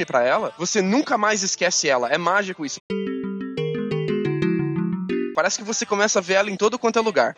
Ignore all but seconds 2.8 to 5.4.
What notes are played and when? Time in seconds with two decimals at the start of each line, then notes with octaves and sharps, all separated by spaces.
2.90 G3 G4 A4
3.07 C4
3.24 G3
3.41 C4
3.57 D#3 G#4 A#4
3.75 G#3 B3
3.91 D#3 G4 A4
4.08 G#3 B3 F#4 G#4
4.25 D3 E4 F#4
4.42 F3 G#3 E4 F#4
4.59 D3
4.76 F3 G#3
4.93 F#3
5.09 B3 D4 F4 G4